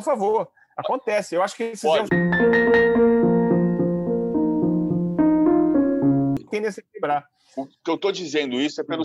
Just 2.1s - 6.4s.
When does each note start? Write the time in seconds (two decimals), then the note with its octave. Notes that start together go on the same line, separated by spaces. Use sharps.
2.11 F3 A#6
2.32 A6
2.40 A#3
2.53 A#6
2.67 A#3
2.74 A#6
2.95 A#3
3.23 F3
3.51 F3
3.79 F3
4.06 A#3
4.34 D#4
4.62 F3
4.90 F3
5.18 D#4
5.46 F4
5.74 C#4
6.02 C#3